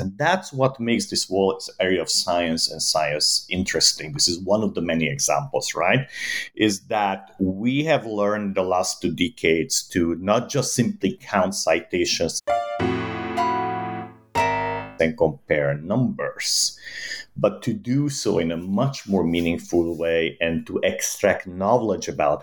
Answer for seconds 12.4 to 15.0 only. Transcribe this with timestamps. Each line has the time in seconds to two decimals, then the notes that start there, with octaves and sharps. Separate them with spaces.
12.47 D5 F5
12.79 F2 A2 F#4
13.37 F5 F#5 B5
14.35 G#1 A#4 E5 A#5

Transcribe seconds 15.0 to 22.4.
and compare numbers, but to do so in a much more meaningful way and to extract knowledge about